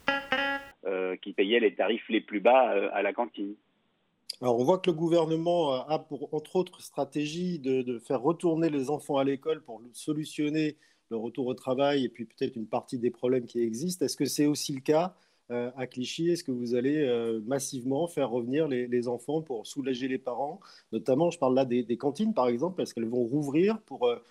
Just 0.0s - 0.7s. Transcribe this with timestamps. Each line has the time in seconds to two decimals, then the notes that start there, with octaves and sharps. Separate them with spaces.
0.08 C#4
0.32 C4
0.38 C#4